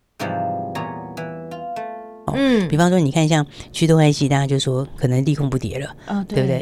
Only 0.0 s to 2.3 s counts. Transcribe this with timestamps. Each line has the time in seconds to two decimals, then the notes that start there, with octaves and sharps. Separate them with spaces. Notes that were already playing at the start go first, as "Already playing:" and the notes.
0.19 G#2 C3 E3 F3 G3 G#3
0.75 E2 A#2 B3 C#5 A#5
1.17 E3
1.51 F4
1.76 A3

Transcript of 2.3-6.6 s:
嗯，比方说，你看像驱动 IC，大家就说可能利空不跌了，哦，对不对？